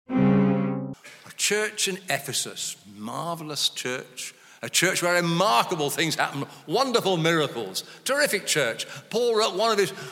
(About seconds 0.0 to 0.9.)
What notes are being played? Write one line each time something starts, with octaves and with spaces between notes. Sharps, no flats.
C#3 G3 C4